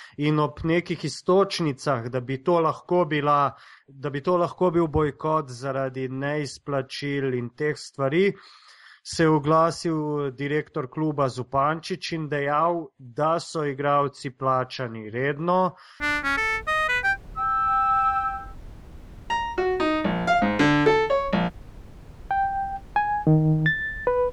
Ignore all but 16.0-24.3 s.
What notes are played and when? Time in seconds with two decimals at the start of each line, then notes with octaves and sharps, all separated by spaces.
16.01 D4
16.24 C#4
16.38 A4
16.67 D#5
16.89 B4
17.04 G5
17.37 G5 E6
19.30 A#5
19.58 F#4
19.80 D#4
20.04 A#1
20.27 F5
20.42 G#2
20.59 D3
20.86 A4
21.10 C#5
21.33 A#1
22.31 G5
22.96 G#5
23.27 D#3
23.66 A6
24.07 B4